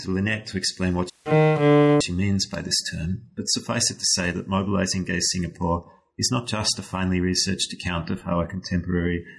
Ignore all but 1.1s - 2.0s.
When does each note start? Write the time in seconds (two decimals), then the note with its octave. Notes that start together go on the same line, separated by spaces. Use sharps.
1.28 D#3
1.59 D3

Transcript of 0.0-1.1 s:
to Lynette to explain what